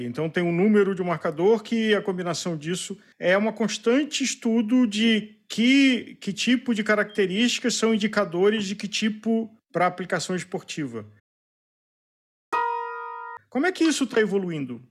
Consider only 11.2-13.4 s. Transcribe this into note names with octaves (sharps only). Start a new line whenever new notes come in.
A#4 B5 D#6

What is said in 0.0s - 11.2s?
Então, tem um número de marcador que a combinação disso é uma constante estudo de que, que tipo de características são indicadores de que tipo para aplicação esportiva.